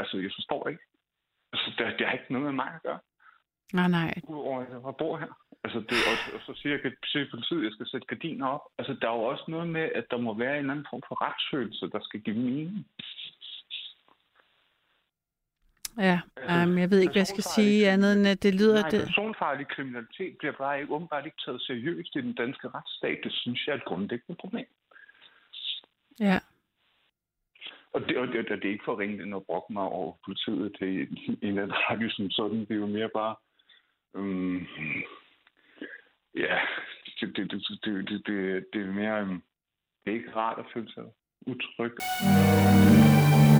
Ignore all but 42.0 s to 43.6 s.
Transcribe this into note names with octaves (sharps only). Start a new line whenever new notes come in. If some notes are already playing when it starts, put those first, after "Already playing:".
Already playing: F#5
G2 D#3 G3 A#3
F#5
D#2 D3 A3 G5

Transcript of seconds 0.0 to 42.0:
Altså, jeg forstår ikke. Altså, det, det har ikke noget med mig at gøre. Nej, nej. Udover, at jeg bor her. Altså, det, og, og så siger jeg til politiet, at jeg skal sætte gardiner op. Altså, der er jo også noget med, at der må være en anden form for retsfølelse, der skal give mening. Ja, um, jeg ved ikke, hvad jeg skal sige andet end, at det lyder... Nej, det... personfarlig kriminalitet bliver bare ikke, åbenbart ikke taget seriøst i den danske retsstat. Det synes jeg er et grundlæggende problem. Ja. Og det, og det, og det er ikke for ringe ind og brokke mig over politiet. Det er en af radio som sådan. Det er jo mere bare... Um, ja, det, det, det, det, det, det, det er mere... Um, det er ikke rart at føle sig utryg.